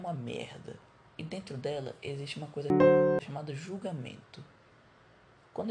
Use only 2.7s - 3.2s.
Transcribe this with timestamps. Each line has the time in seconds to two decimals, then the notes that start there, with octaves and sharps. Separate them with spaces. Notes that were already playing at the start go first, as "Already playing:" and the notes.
Already playing: D3 F#3
2.80 C5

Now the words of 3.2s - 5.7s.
chamada julgamento. Quando